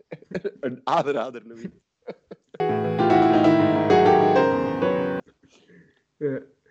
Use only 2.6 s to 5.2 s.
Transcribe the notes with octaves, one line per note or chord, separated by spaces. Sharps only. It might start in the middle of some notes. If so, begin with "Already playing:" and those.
Already playing: E3 F#4 G#4
A2
E3
A2 F4 G4
E3 E4 F#4
E4
A2 D#4
D#3 E4
G#2
G#2
F#3 F#4 G#4
D#3 G4 A4
G#2
C#3 A#4 C5
E2
E2
F#3 B4 C#5
C#3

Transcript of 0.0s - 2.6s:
een aanrader, Louis.